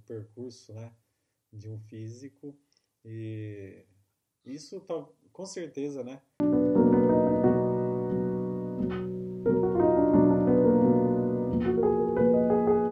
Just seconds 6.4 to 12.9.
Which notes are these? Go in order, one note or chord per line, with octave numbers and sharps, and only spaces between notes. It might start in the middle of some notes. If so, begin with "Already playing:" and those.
Already playing: B2 F#3 D4
B3
B2 F#3 A#3
B3
D#4
D#4
B2 F#3 F#4
B2 F#3
B2 F#3
B2 F#3 A#4
F#4
F4
D#4
D4
B2 F#3 D4
D4
B3
A#3
B2 F#3
A#2 F3 B3
F#4
A#4
G#4
A#4
A#2 F3 B4
D#5
G#4
G#4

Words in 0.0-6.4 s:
percurso né, de um físico e isso tá, com certeza né,